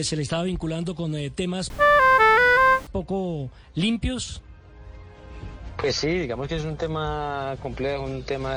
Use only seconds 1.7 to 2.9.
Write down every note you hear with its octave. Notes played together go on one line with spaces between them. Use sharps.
D5
C5
A4
B4
C5